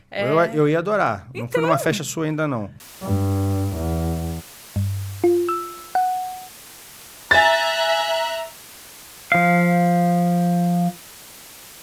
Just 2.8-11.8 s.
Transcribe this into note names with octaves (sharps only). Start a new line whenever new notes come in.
G2
E2
G2
F4
E6
F#5
E5 G#5 A#5 F#6 A6
F3 F5